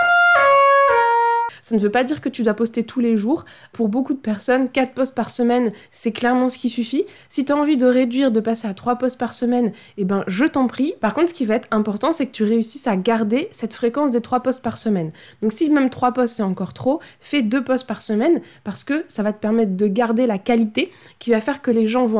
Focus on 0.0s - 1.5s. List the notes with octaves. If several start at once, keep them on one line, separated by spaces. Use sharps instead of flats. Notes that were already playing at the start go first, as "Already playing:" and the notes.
Already playing: F5
C#5
A#4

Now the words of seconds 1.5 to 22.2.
Ça ne veut pas dire que tu dois poster tous les jours. Pour beaucoup de personnes, 4 posts par semaine, c'est clairement ce qui suffit. Si tu as envie de réduire, de passer à 3 posts par semaine, eh ben je t'en prie. Par contre, ce qui va être important, c'est que tu réussisses à garder cette fréquence des 3 posts par semaine. Donc si même 3 posts c'est encore trop, fais 2 posts par semaine parce que ça va te permettre de garder la qualité qui va faire que les gens vont